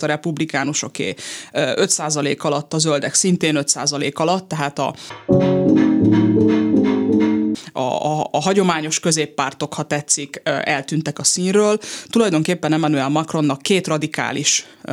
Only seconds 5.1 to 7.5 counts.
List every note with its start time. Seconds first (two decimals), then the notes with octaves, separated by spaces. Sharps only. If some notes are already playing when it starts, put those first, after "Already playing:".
5.28 C#3 F#3 C#4 F#4 C#5
5.65 A3 C4 D#4
6.00 A2 F#3 A3 D#4
6.36 A3 D#4 A4
6.72 G#3 C4 F#4
7.09 A3 D#4 A4